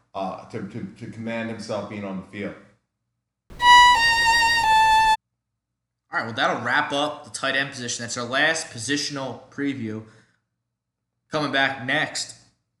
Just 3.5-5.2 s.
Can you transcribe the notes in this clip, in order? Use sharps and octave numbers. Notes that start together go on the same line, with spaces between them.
B5
A#5
A5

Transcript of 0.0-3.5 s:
uh, to, to, to command himself being on the field.